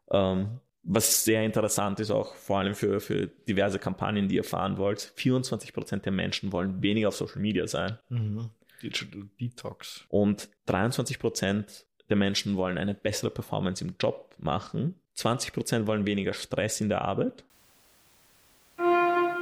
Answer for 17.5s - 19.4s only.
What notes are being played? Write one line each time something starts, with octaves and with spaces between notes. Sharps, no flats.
F4